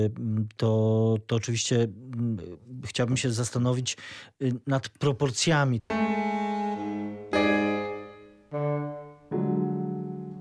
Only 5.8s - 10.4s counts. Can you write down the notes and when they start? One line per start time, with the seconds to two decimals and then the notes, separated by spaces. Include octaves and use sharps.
5.90 G#3 A3
6.76 G#2
7.33 G#2 G#4 D5
8.53 D3
9.31 D3 F3 F#3 G#3